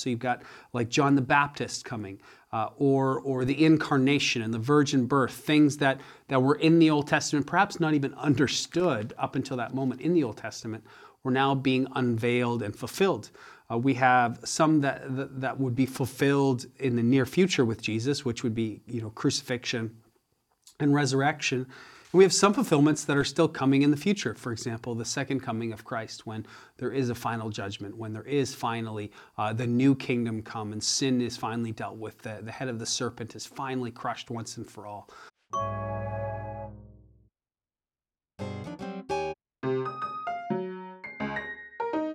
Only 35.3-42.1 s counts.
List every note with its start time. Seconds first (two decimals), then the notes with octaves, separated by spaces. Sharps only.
35.53 B1 G#2 C#5 E5 G#5 C#6
38.39 G2 B2 G#4 C5
38.64 D#2 F3 D4
38.79 F#3 G3 C4
39.09 D#2 G4 C#5 G#5
39.63 C3
39.85 D#6
40.02 D#6
40.27 F5
40.50 F#3
41.04 C7
41.20 C#2
41.36 A#6
41.80 A#4
41.93 D#4